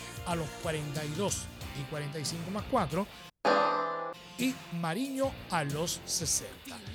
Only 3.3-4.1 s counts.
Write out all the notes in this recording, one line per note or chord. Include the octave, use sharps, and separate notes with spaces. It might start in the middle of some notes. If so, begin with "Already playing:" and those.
E3 G#3 C4 D4